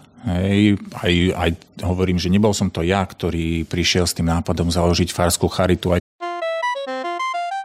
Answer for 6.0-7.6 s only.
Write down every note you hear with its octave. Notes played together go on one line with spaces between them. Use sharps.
F4
E5
B5
C#5
C4
F4
C6
F5
G5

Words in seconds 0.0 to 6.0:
Hej, aj, aj hovorím, že nebol som to ja, ktorý prišiel s tým nápadom založiť farskú charitu, aj